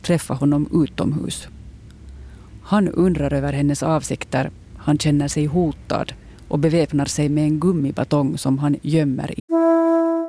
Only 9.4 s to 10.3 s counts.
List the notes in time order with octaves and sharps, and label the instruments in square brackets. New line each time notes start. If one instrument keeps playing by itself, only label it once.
[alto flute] E4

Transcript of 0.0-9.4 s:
träffa honom utomhus. Han undrar över hennes avsikter. Han känner sig hotad och beväpnar sig med en gummibatong som han gömmer